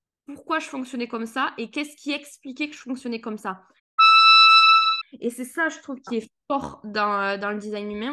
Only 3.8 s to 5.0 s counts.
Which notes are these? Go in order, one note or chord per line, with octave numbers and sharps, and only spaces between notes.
E6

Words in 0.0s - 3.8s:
pourquoi je fonctionnais comme ça et qu'est-ce qui expliquait que je fonctionnais comme ça.